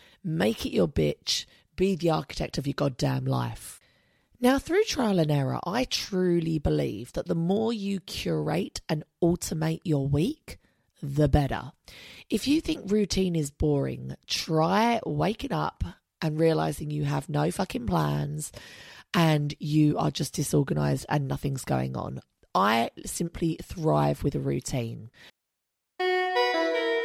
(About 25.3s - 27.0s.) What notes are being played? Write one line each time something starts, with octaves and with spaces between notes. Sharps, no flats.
F#4
B4
E4
A#4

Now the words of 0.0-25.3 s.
make it your bitch, be the architect of your goddamn life. Now, through trial and error, I truly believe that the more you curate and automate your week, the better. If you think routine is boring, try waking up and realizing you have no fucking plans and you are just disorganized and nothing's going on. I simply thrive with a routine.